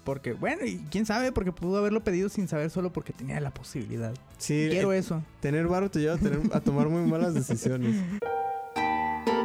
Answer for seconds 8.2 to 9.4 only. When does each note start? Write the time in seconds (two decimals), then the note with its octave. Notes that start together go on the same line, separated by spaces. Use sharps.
8.22 A#4 G5
8.76 D#2 G5 A5 B5
9.27 A#3 G4 A4 A#4 B5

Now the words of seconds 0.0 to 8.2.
Porque, bueno, y quién sabe, porque pudo haberlo pedido sin saber solo porque tenía la posibilidad. Sí, Quiero eh, eso. tener varo te lleva a, tener- a tomar muy malas decisiones.